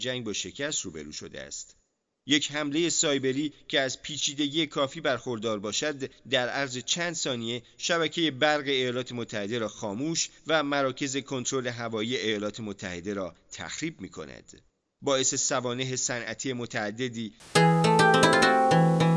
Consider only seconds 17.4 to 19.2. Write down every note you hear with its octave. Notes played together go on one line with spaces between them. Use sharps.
E3 G#4
A3
G4
C4
E4
F4
C4 F#4
E3
E3